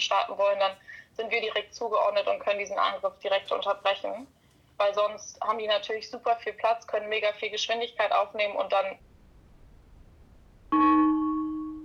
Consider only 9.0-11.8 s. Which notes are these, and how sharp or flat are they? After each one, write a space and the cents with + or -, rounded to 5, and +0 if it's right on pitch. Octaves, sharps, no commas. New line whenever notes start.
D#4 +0 C#6 +0